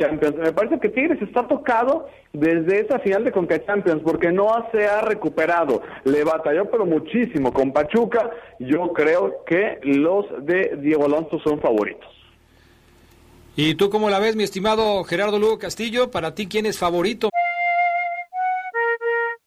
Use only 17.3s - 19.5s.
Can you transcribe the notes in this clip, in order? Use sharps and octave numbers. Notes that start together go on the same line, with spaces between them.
F5
F#5
A#4
A#4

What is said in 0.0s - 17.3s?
Champions. Me parece que Tigres está tocado desde esa final de Conca Champions porque no se ha recuperado. Le batalló pero muchísimo con Pachuca. Yo creo que los de Diego Alonso son favoritos. ¿Y tú cómo la ves, mi estimado Gerardo Lugo Castillo? Para ti, ¿quién es favorito